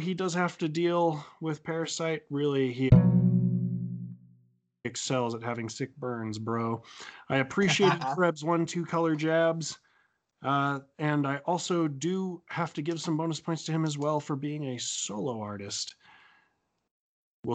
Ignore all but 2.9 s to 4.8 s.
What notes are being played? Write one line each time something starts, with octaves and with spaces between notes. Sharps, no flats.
B2 F3 F#3